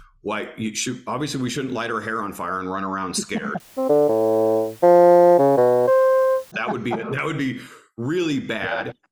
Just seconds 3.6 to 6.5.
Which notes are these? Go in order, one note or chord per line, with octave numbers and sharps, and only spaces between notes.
C4
D3
A2
F3
C#3
B2
C5